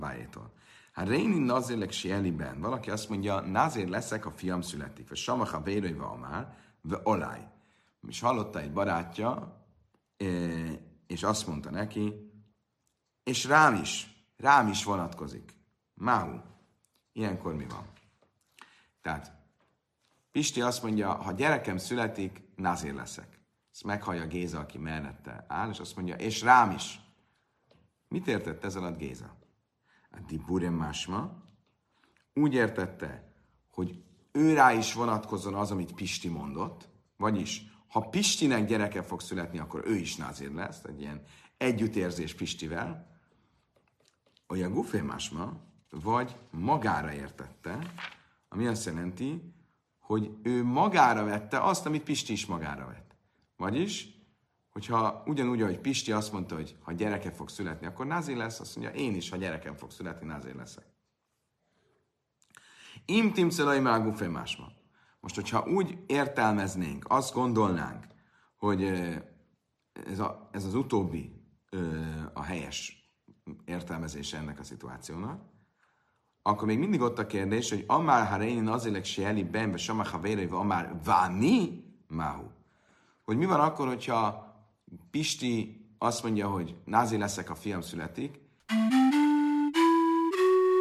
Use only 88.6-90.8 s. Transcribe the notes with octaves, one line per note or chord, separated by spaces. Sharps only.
A3
C4
D4
E4
G4
F#4